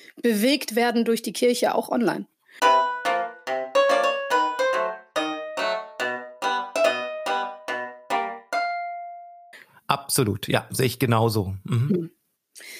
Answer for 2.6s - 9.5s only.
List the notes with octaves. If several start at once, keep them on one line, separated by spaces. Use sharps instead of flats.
C3 B4
F3 A#3
C3
C#5
F3 A#3 D5
C#5
D#3 B4
C5
F#3 A3
D#3 D#5
F#3 A3
B2
G3 B3
E5
B2 D#5
G3 B3
B2
G3 A#3
F5